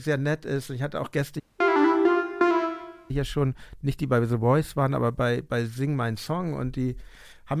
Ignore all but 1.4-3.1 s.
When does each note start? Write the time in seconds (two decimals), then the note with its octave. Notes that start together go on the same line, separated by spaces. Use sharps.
1.60 F4 G4
1.68 E4
1.76 D4
1.84 E4
2.05 F4
2.41 F4
2.51 E4